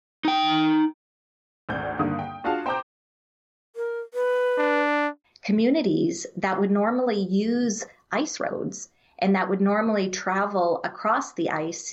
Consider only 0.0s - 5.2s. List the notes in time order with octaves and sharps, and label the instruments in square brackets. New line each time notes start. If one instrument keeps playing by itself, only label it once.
[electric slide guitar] D#4 G5
[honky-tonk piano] G#1 D2 D5 G6
G2 D3 D#3 A#3 D#6
G5
D4 F4 F#4 G#4 F5 A5
C5 G5 A5 A#5 D6 G6
[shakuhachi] A#4
B4
[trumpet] D4